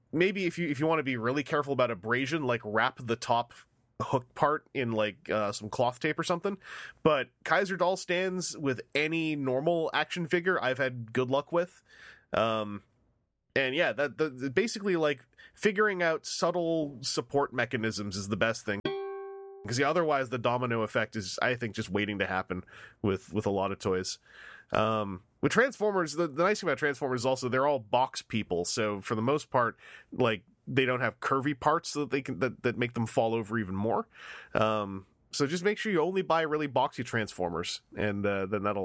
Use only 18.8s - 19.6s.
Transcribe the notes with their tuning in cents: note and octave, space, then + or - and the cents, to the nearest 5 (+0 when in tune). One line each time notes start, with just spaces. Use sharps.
G4 +0 C#6 -15